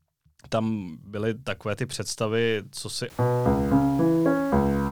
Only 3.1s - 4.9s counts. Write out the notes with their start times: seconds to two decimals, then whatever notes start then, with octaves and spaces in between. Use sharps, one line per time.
3.19 B2
3.45 C#2
3.71 C#3
3.99 E3
4.26 C#4
4.52 C#2